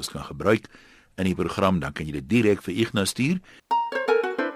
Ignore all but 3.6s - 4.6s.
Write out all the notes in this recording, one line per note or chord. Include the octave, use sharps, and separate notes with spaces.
A#5
C5 C#5
A4 A#4 G#5
F#4
D4 E4 B4 C5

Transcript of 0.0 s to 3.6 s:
ons kan gebruik in die program, dan kan jy dit direk vir Ignas stuur.